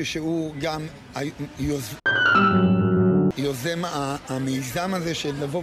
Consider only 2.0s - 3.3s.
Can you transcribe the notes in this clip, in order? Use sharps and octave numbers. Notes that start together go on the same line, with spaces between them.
G6
F#6
F6
G3 E6
F#2
F#2
F#2
F#2
D3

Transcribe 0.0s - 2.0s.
שהוא גם היוז,